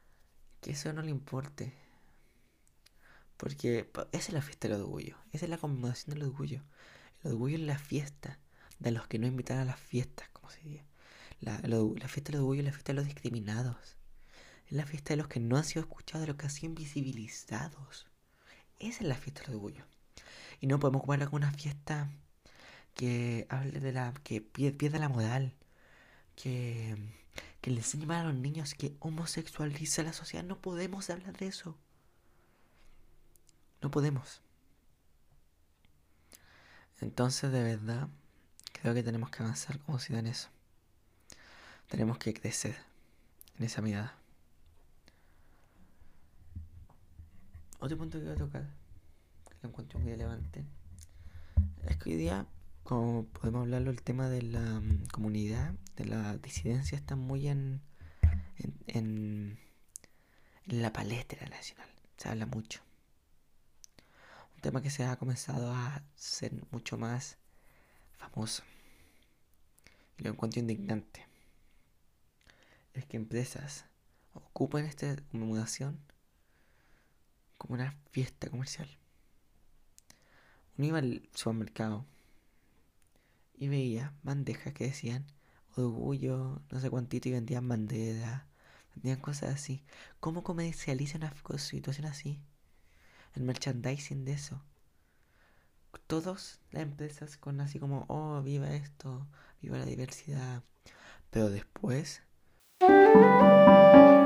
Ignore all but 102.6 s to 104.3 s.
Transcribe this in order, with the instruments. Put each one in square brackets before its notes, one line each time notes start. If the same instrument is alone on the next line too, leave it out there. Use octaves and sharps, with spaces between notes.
[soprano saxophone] F#4
[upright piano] D4 [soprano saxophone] G4
[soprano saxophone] A4
[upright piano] G3
[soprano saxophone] B4
[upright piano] G3 [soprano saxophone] D5
[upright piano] G3
C#4